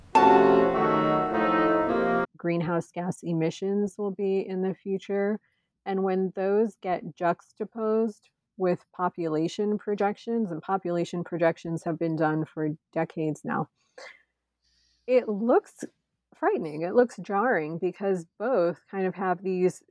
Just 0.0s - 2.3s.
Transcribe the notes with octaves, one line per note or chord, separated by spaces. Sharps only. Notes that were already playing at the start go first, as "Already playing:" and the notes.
C3 F3 A3 C#4 F#4 A5
D#3 F#3 A3 D#4 F#4
A2 F3 A3 D#4
C3 F3 A#3